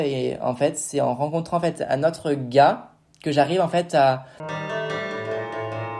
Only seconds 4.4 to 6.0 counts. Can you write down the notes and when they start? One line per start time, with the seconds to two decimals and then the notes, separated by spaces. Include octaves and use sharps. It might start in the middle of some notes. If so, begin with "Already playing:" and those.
Already playing: D#3
4.49 G3
4.69 A3
4.90 G3
5.11 A2
5.25 A2
5.31 A#2
5.52 A2
5.72 A#2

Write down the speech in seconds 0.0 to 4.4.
Et en fait c'est en rencontrant en fait un autre gars que j'arrive en fait à